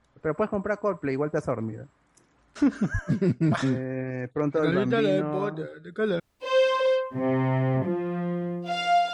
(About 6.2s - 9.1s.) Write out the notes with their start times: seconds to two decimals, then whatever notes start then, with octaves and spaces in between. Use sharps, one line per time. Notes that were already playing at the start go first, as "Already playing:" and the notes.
6.44 C5
7.14 C3
7.84 F3
8.66 F5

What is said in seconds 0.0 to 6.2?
Pero puedes comprar Coldplay, igual te has dormido. eh, pronto el bambino,